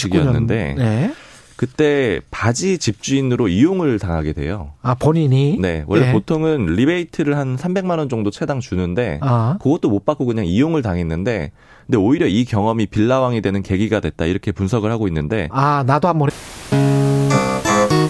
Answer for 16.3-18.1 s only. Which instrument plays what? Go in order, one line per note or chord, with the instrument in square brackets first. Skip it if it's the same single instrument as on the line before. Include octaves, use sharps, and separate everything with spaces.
[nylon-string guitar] C#3 G#3
[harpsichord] C2 D4
[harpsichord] G#2 C4 A5 [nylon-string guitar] E4
[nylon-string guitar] D#3 [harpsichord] F#4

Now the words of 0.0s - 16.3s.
시기였는데 네. 그때 바지 집주인으로 이용을 당하게 돼요. 아 본인이. 네. 원래 예. 보통은 리베이트를 한 300만 원 정도 최당 주는데 아. 그것도 못 받고 그냥 이용을 당했는데 근데 오히려 이 경험이 빌라왕이 되는 계기가 됐다 이렇게 분석을 하고 있는데 아 나도 한번